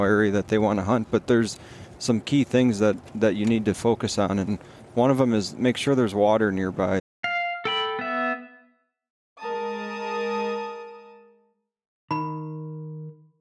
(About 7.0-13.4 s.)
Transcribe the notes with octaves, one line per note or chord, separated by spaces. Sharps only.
F5
A4 G5 B5
B3 E5
G#3 A#4 A5 D#6
D#3 B5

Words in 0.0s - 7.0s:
area that they want to hunt, but there's some key things that, that you need to focus on. And one of them is make sure there's water nearby.